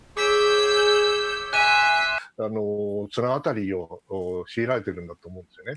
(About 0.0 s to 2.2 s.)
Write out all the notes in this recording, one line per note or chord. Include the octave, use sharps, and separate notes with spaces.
G#4 C#5 D6 E6 G6 B6 D7
E5 G#5 C6 F#6 D#7 E7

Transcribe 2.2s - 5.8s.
あの、綱渡りを強いられてるんだと思うんですよね。